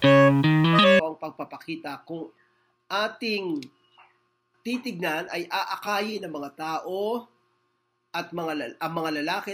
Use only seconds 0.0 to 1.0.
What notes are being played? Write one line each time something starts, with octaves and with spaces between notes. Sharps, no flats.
C#3 C#5
D#3
E3
D#5
G#3
G3 C#5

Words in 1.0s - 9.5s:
ang pagpapakita kung ating titignan ay aakayin ng mga tao at mga ang mga lalaki